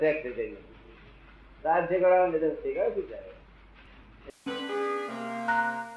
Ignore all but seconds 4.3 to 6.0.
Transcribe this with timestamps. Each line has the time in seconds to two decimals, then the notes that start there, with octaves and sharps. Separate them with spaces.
4.46 D3 C4 C#4 B4
4.68 B3 D4 G#4
5.08 C3 A#3
5.48 A#5 F#6 A#6